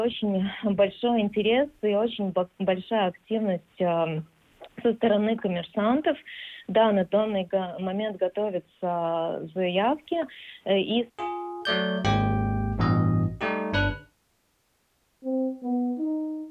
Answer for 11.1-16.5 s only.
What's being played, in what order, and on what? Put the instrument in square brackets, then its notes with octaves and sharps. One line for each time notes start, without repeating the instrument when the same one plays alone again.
[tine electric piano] F4 G#4
F#3 A3 D5 G6
G#1 D#2 G#3 G4 G5
A1 G2 B2 E3 D#5
G3 A3 D#4 G4
G1 D4 B4 F#6
[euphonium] C4
B3
D#4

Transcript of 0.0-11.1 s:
очень большой интерес и очень большая активность со стороны коммерсантов. Да, на данный момент готовятся заявки, э, и